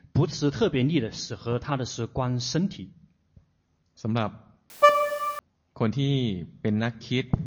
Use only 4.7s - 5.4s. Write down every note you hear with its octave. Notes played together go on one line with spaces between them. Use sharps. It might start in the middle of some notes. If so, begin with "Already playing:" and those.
D5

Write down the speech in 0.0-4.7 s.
不是特别利的，适合他的是观身体。สำหรับ